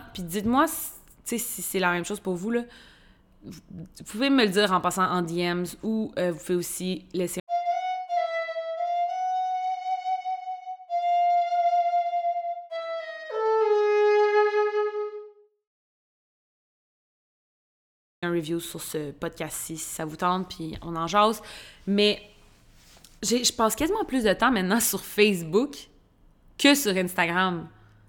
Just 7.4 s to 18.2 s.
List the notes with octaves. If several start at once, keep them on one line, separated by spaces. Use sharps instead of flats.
F5
F5
F#5
F5
E5
E5
F5
F#5
F5
E5
D#5
A4
G#4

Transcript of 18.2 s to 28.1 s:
un review sur ce podcast-ci si ça vous tente, puis on en jase. Mais je passe quasiment plus de temps maintenant sur Facebook que sur Instagram.